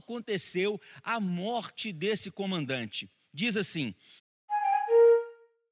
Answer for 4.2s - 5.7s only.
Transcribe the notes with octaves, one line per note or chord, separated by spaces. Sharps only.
G#5
G5
G#5
A#4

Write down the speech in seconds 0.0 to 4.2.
aconteceu a morte desse comandante. Diz assim: